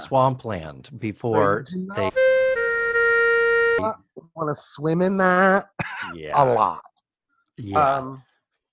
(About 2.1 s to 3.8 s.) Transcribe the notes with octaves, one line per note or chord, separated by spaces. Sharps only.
C5
A#4
A#4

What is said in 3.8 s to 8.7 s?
want to swim in that Yeah. a lot. Yeah. Um,